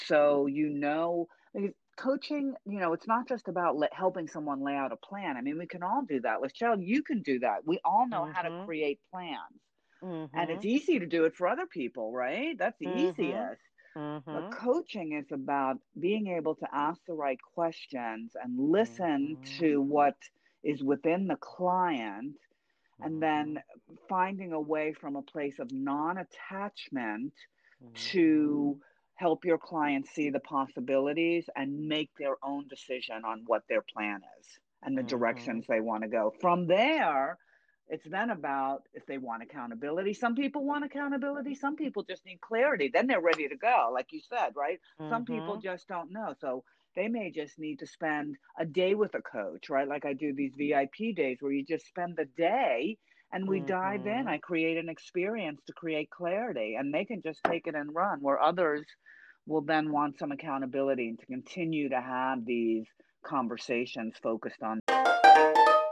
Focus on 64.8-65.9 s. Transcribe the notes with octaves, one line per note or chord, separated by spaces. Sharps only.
C4
F5
G5
D#3
A5
D#5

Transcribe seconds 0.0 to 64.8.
so you know, coaching, you know, it's not just about let, helping someone lay out a plan. I mean, we can all do that. Lachelle, you can do that. We all know how to Mhm. create plans, and it's Mhm. easy to do it for other people, right? That's the Mhm. Easiest. But coaching is about being able to ask the right questions and listen Mhm. to what is within the client and then Mhm. finding a way from a place of non-attachment Mhm. to help your clients see the possibilities and make their own decision on what their plan is and the Mhm. directions they want to go. From there, it's then about if they want accountability. Some people want accountability, some people just need clarity. Then they're ready to go, like you said, right? Some people Mhm. just don't know. So they may just need to spend a day with a coach, right? Like I do these VIP days where you just spend the day and we dive in. Mhm. I create an experience to create clarity and they can just take it and run where others will then want some accountability and to continue to have these conversations focused on